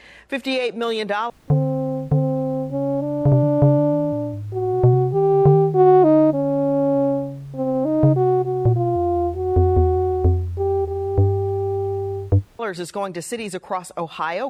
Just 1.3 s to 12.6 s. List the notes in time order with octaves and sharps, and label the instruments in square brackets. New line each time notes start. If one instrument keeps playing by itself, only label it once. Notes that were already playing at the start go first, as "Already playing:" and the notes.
[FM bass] D3 [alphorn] C4
[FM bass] D3 [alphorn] C4
[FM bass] C#3 [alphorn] C#4
[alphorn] D4
[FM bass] C#3
C3
D3
C#3
C#3
D3
D#3
A#2
G#2
[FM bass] A2 [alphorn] F#4
[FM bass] B2
B2
C3
[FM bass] D#3 [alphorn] G4
[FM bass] D3
D3
D#3
[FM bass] D3 [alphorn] F#4
[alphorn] D#4
C#4
[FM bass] C#3
[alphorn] C4
D#4
[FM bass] C#3
[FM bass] C3 [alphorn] F#4
[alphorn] F#4
[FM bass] A#2
[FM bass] B2 [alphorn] F4
[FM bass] F2
E2
[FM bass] F2 [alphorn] F#4
[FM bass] F2
E2
F2
E2
F2
[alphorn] G4
[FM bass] E2
[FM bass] F2 [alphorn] G4
[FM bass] F#2
G2
G2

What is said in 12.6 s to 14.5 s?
is going to cities across Ohio.